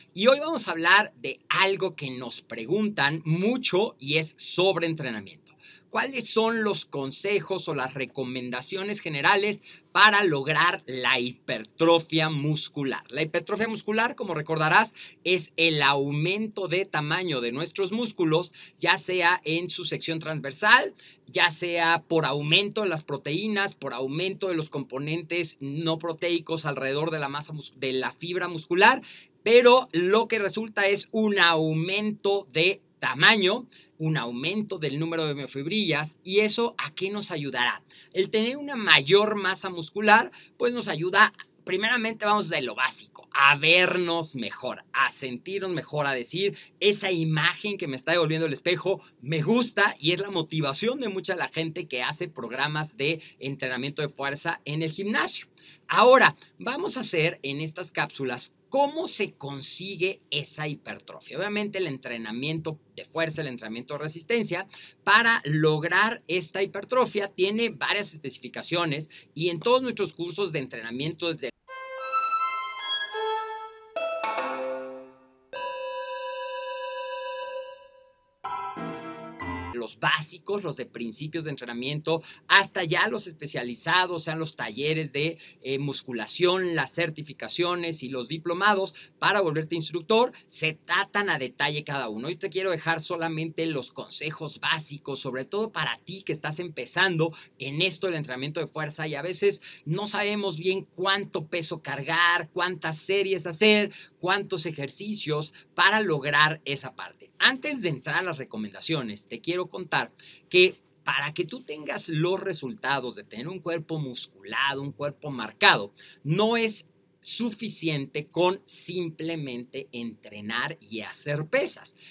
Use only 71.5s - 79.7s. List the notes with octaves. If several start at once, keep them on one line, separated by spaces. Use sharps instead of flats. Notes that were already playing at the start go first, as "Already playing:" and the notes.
C5
E6
C6
G#6
A4
E5
A3
C3
C5 C#5 B5
G5 G#5 B5 C6 E6
E3 A#3 E4
F2 C6 B6